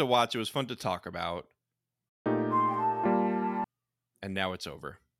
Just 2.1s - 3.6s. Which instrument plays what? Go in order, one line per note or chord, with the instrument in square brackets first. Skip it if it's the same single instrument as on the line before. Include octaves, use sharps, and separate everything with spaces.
[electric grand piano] A#2 A3 D#4 G4
[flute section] C6
G5
A5
[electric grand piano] G3 A#3 F4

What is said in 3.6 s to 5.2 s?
And now it's over.